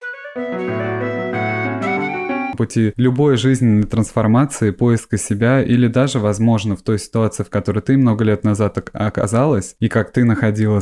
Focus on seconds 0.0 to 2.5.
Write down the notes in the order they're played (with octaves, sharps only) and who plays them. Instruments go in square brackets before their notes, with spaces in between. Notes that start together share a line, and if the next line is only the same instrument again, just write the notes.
[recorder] B4
C#5
D5
[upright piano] B3 [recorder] E5
[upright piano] F#3
[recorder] C#5
[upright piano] A2
[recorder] D5
[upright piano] F#4
[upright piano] B3 [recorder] E5
[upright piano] F#3
[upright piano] A2 [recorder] F#5
[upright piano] F#4
C#4
[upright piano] G3 [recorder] E5
[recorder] F#5
[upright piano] D3 [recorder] F#5
[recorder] G5
[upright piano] F#4
C#4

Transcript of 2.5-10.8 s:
пути любой жизненной трансформации, поиска себя или даже, возможно, в той ситуации, в которой ты много лет назад оказалась, и как ты находила